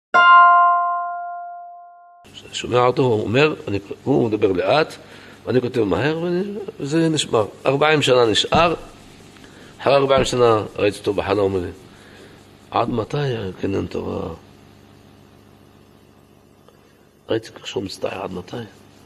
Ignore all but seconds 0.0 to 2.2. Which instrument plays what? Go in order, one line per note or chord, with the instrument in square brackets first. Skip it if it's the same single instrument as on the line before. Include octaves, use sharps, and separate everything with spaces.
[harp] F5 C6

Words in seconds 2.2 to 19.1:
שומע אותו, הוא אומר, אני, הוא מדבר לאט, ואני כותב מהר, וזה נשמר. ארבעים שנה נשאר, אחרי ארבעים שנה ראיתי אותו בחלום, אומר לי, עד מתי קנן תורה? ראיתי שהוא מצטער עד מתי?